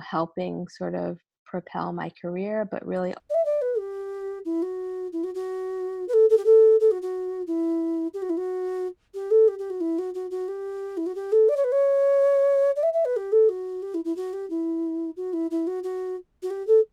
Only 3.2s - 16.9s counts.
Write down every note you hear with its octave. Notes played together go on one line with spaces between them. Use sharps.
D5
E5
D5
B4
G4
E4
F#4
E4
F#4
F#4
B4
A4
A4
G4
A4
A4
F#4
F#4
E4
G4
F#4
E4
F#4
G4
A4
G4
G4
F#4
E4
F#4
F#4
F#4
G4
E4
F#4
G4
A4
D5
C#5
B4
C#5
D5
E5
E5
B4
G4
A4
F#4
G4
E4
E4
F#4
G4
E4
F#4
E4
E4
F#4
F#4
F#4
G4
A4